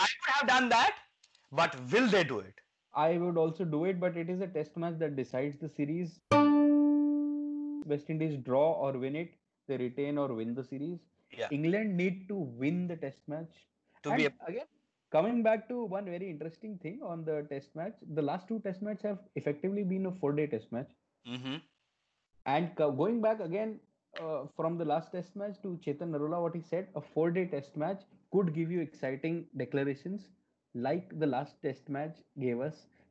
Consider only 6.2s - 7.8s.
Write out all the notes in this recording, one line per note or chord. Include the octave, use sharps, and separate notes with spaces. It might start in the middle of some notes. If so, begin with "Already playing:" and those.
D4